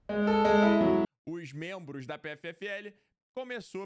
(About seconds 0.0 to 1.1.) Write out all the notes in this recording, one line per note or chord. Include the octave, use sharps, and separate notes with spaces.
G#3
A4
G#3
E4
F#3